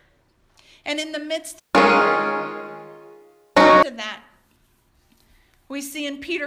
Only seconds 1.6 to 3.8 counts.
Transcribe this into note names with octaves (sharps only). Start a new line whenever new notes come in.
D#3 G#3 C#4 F4 G#4
F#3 C#4 D#4 F#4